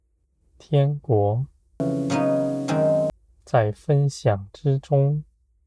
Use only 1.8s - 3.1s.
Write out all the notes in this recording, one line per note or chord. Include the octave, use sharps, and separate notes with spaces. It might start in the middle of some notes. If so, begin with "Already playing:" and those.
Already playing: F2 C#3 E3
C#3 F#3 B3 D#4
F#2 D#3 G#3 C4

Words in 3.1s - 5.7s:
在分享之中，